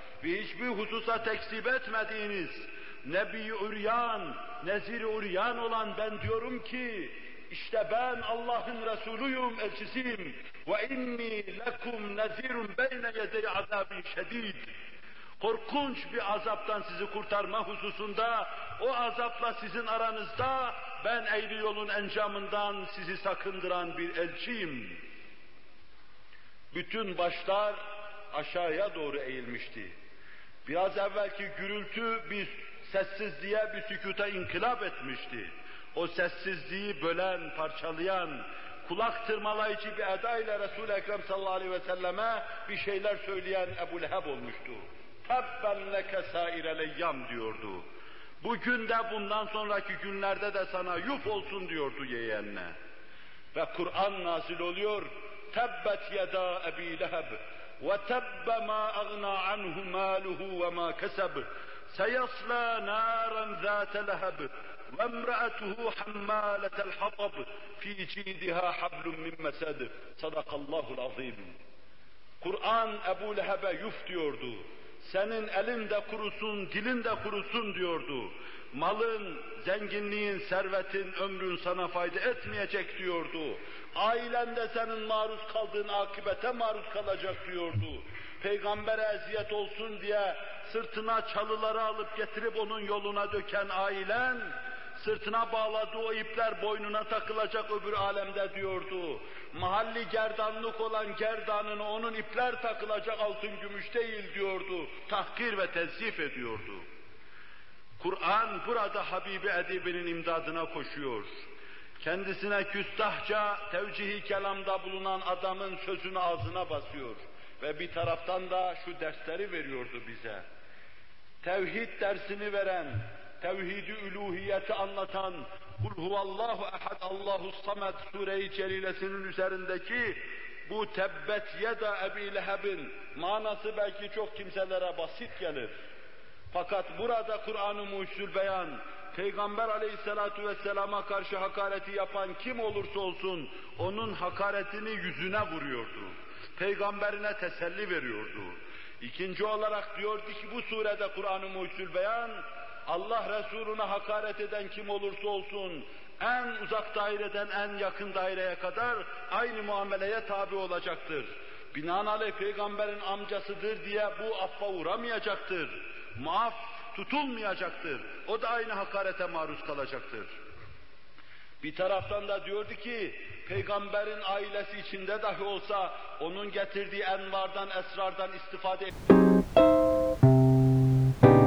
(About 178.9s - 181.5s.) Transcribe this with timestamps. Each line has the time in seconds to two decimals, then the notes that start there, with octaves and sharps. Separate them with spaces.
179.10 F#3 C4 D#4 G4 G#4
179.57 D#4 C5 E5
180.23 C3
181.23 A#2 C#3 B3 D4 D#4 G4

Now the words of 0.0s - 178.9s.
ve hiçbir hususa tekzip etmediğiniz Nebi-i Uryan, Nezir-i Uryan olan ben diyorum ki işte ben Allah'ın Resulüyüm, elçisiyim. Ve inni lekum nezirun beyne yedey azabin şedid. Korkunç bir azaptan sizi kurtarma hususunda, o azapla sizin aranızda ben eğri yolun encamından sizi sakındıran bir elçiyim. Bütün başlar aşağıya doğru eğilmişti. Biraz evvelki gürültü bir sessizliğe, bir sükuta inkılap etmişti o sessizliği bölen, parçalayan, kulak tırmalayıcı bir edayla Resul-i Ekrem sallallahu aleyhi ve selleme bir şeyler söyleyen Ebu Leheb olmuştu. Tabben leke saire leyyam diyordu. Bugün de bundan sonraki günlerde de sana yuf olsun diyordu yeğenine. Ve Kur'an nazil oluyor. Tebbet yeda Ebi Leheb ve tebbe ma agna anhu maluhu ve ma keseb. Seyasla naren zâte leheb وامرأته حمالة الحطب في جيدها حبل من مسد صدق الله العظيم Kur'an Ebu Leheb'e yuf diyordu. Senin elin de kurusun, dilin de kurusun diyordu. Malın, zenginliğin, servetin, ömrün sana fayda etmeyecek diyordu. Ailen de senin maruz kaldığın akibete maruz kalacak diyordu. Peygambere eziyet olsun diye sırtına çalıları alıp getirip onun yoluna döken ailen, sırtına bağladığı o ipler boynuna takılacak öbür alemde diyordu. Mahalli gerdanlık olan gerdanına onun ipler takılacak altın gümüş değil diyordu. Tahkir ve tezif ediyordu. Kur'an burada Habibi Edibi'nin imdadına koşuyor. Kendisine küstahça tevcihi kelamda bulunan adamın sözünü ağzına basıyor. Ve bir taraftan da şu dersleri veriyordu bize. Tevhid dersini veren, tevhid-i üluhiyeti anlatan Kul huvallahu ehad Allahu samed sure-i celilesinin üzerindeki bu tebbet yeda Ebi Leheb'in manası belki çok kimselere basit gelir. Fakat burada Kur'an-ı Mucizül Beyan, Peygamber aleyhissalatu vesselama karşı hakareti yapan kim olursa olsun, onun hakaretini yüzüne vuruyordu. Peygamberine teselli veriyordu. İkinci olarak diyordu ki bu surede Kur'an-ı Mucizül Beyan, Allah Resulüne hakaret eden kim olursa olsun, en uzak daireden en yakın daireye kadar aynı muameleye tabi olacaktır. Binaenaleyh peygamberin amcasıdır diye bu affa uğramayacaktır. Muaf tutulmayacaktır. O da aynı hakarete maruz kalacaktır. Bir taraftan da diyordu ki, peygamberin ailesi içinde dahi olsa onun getirdiği envardan, esrardan istifade